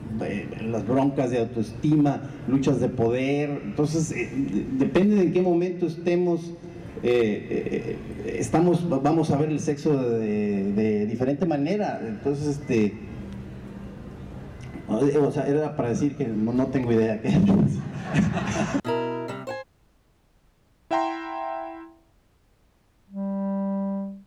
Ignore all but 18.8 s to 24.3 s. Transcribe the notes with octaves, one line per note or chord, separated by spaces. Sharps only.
B2 E4 A#4
C3 G3
C5 F#5 G#5
E4 E5 F#5 G5 A#5 C6
G3